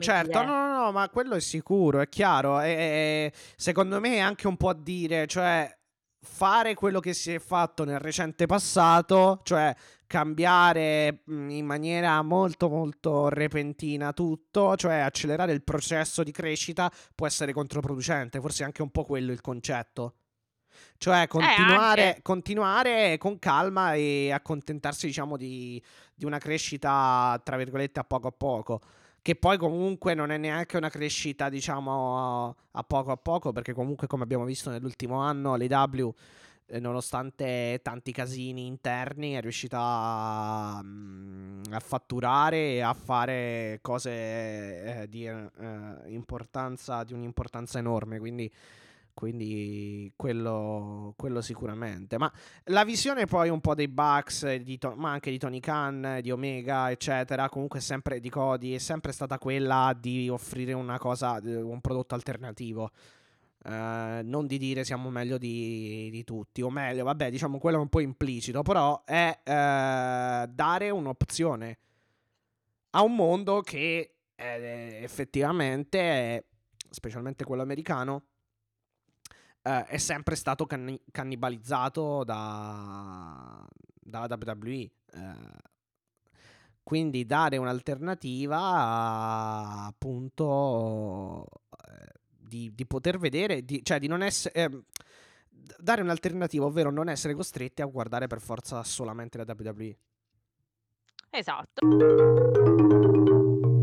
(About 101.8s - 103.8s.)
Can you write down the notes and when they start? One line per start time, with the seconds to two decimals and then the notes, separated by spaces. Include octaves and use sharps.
101.82 B2 D#4
101.92 G#4
102.00 A#4
102.10 G#4
102.18 B2 A#4
102.37 B4
102.55 A#2 G#4
102.66 E4
102.79 D#4
102.90 A#2 G#4
103.03 G4
103.15 D#4
103.27 B2 G4
103.64 B2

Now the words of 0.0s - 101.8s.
certo, dire. no, no, no, ma quello è sicuro, è chiaro. E- secondo me è anche un po' a dire, cioè, fare quello che si è fatto nel recente passato, cioè cambiare mh, in maniera molto, molto repentina tutto, cioè accelerare il processo di crescita può essere controproducente, forse è anche un po' quello il concetto. Cioè continuare, Eh, continuare con calma e accontentarsi, diciamo, di, di una crescita, tra virgolette, a poco a poco. Che poi comunque non è neanche una crescita, diciamo, a poco a poco, perché comunque, come abbiamo visto nell'ultimo anno, l'EW, eh, nonostante tanti casini interni, è riuscita a, mm, a fatturare e a fare cose eh, di eh, importanza, di un'importanza enorme. Quindi Quindi quello, quello sicuramente. Ma la visione poi un po' dei Bucks, di ma anche di Tony Khan, di Omega, eccetera, comunque sempre di Cody, è sempre stata quella di offrire una cosa, eh, un prodotto alternativo. Eh, non di dire siamo meglio di, di tutti, o meglio, vabbè, diciamo quello è un po' implicito, però è eh, dare un'opzione a un mondo che eh, effettivamente, è, specialmente quello americano, eh, è sempre stato canni- cannibalizzato da, dalla WWE. Eh, quindi dare un'alternativa appunto eh, di, di poter vedere, di, cioè di non essere... Eh, dare un'alternativa, ovvero non essere costretti a guardare per forza solamente la WWE. Esatto,